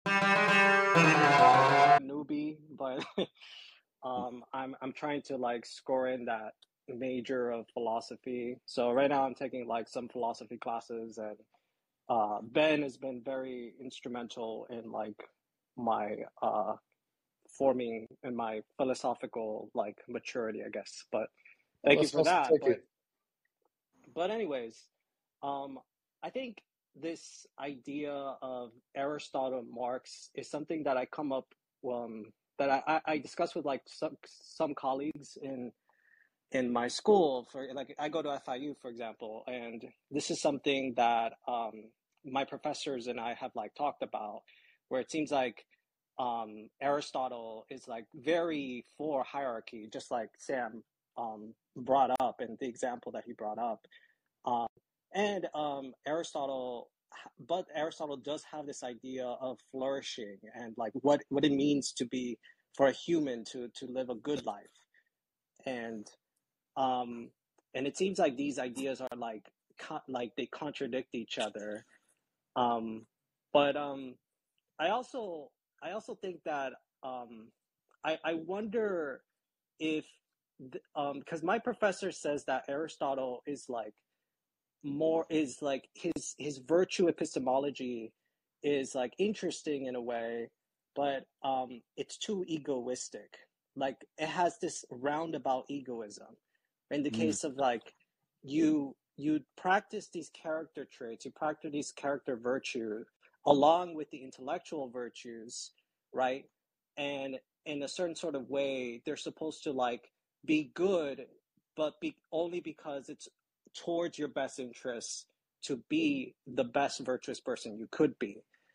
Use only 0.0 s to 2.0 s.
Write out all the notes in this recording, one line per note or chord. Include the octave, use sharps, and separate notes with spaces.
G3
G3
G#3
G3
E3
D#3
D3
C#3
B2
C3
C#3
D3